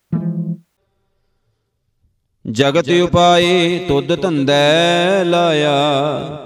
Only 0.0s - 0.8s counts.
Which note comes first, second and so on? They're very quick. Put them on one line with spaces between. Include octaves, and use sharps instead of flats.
E3 A3 G#3 F3